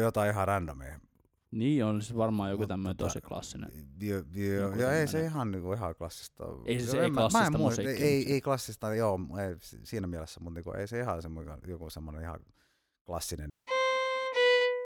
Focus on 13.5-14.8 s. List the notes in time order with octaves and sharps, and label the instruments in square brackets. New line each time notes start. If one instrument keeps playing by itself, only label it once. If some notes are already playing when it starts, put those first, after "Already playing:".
[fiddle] C5
B4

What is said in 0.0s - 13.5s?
jotain ihan randomia. Niin on siis varmaan joku tämmöinen tota, tosi klassinen. Jo, jo, ja ei se ihan, niinku, ihan klassista. Ei se- se ei mä- mä klassista muista, musiikkia, Ei, ei klassista, joo, ei, si- siinä mielessä, mutta niinku, ei se ihan semmoinen, joku semmoinen ihan klassinen